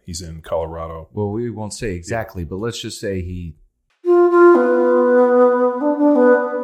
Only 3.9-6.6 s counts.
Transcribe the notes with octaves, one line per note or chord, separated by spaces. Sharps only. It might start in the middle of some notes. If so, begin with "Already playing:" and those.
F4
F4
B3
D4
D4
B3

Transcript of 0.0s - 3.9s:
He's in Colorado. Well, we won't say exactly, but let's just say he